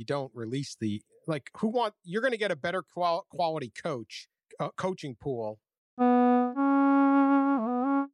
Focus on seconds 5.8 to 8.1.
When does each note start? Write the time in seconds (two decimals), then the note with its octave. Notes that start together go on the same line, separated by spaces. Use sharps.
6.00 B3
6.55 C#4
7.58 A3
7.67 B3
7.85 C#4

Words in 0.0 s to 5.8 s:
don't release the like. Who want? You're going to get a better qual- quality coach, uh, coaching pool